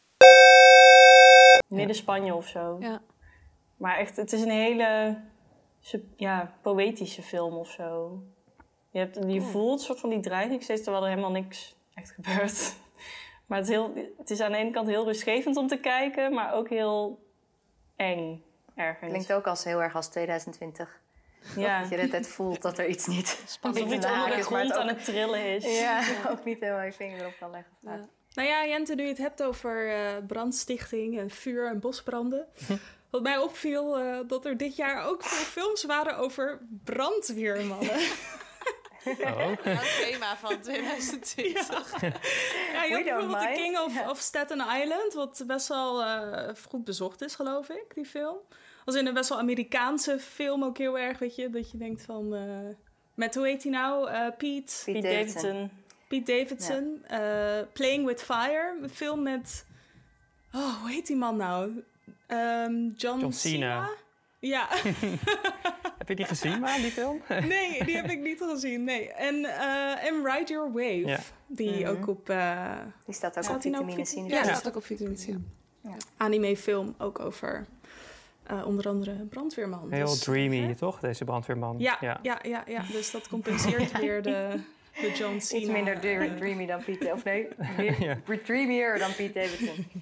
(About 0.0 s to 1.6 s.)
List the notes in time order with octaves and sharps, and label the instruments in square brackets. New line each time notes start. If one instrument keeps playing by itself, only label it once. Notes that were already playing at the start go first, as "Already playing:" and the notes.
[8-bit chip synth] C5 F#5